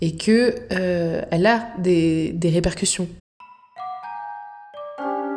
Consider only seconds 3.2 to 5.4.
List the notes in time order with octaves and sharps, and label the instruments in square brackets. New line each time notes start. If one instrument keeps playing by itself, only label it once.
[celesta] B5
F5 F#5 D6
G#5 A#5 G6
D5 D6
[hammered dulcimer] C#4 D4 G4 [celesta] C5 D5 G5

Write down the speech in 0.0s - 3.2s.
et que euh, elle a des, répercussions.